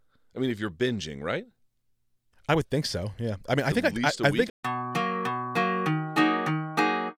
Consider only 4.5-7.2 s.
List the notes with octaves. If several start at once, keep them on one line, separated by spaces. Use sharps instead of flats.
B2
F#3 A#3
B2
F#3 A#3
D#3
F#3 A#3 D#4 G#4
D#3
F#3 A#3 D#4 G#4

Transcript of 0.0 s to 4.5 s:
I mean, if you're binging, right? I would think so. Yeah. I mean, I At think I, least a I, I think?